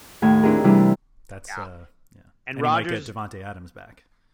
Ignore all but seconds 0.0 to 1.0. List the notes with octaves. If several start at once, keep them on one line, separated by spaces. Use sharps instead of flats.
D#2 A2 G#5
C4 D4 E4 G4 G#4 A#4
C3 E3 G3 D4 E4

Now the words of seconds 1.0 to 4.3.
that's yeah. Uh, yeah. And, and Rodgers get Davante Adams back.